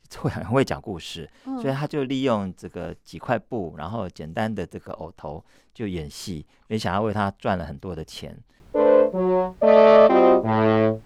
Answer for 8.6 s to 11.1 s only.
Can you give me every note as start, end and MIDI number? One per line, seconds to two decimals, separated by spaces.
8.75 9.05 57
8.75 9.05 62
8.75 9.05 69
8.75 9.05 71
8.75 9.05 72
9.14 9.45 54
9.63 10.09 57
9.63 10.09 74
9.63 10.09 75
10.09 10.37 55
10.09 10.37 60
10.09 10.37 65
10.09 10.37 66
10.09 10.37 72
10.09 10.37 75
10.44 10.88 45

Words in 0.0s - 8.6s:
会很会讲故事，所以他就利用这个几块布，然后简单的这个偶头就演戏，没想到为他赚了很多的钱，